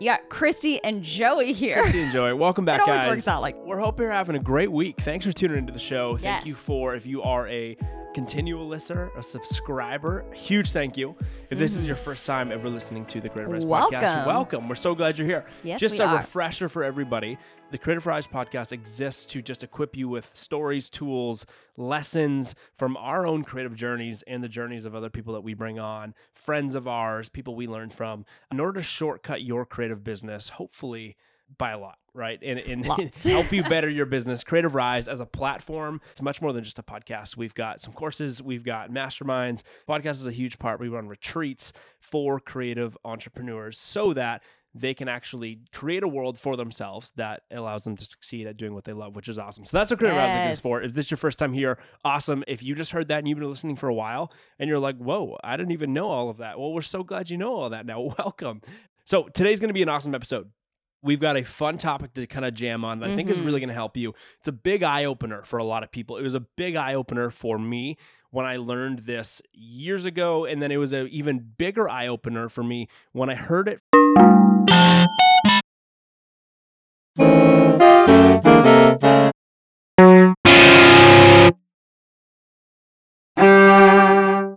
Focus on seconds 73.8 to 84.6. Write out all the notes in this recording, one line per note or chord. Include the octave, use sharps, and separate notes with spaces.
D4
G3 A3
F3 G4 A5 G7
F#5
G#3 B5
D#3 E3 A3 C4 C#4
F4 G4 D#5
F#2 A3 G4
D3 E3 G#3 A#3
C3 A#3 A4 A#4 D#5 E5
C#3 G#3 A3
F#3
F3 C#4
G3 G4